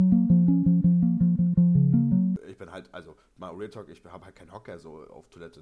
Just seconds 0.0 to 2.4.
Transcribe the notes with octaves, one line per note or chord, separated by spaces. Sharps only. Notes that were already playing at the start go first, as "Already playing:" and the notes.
Already playing: F#3
A#3
F3
C#4
F3
F3
A#3
F3
F3
F3
C#3
A#3
F#3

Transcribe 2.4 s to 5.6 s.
Ich bin halt, also, mal Real Talk, ich habe halt keinen Hocker so auf Toilette,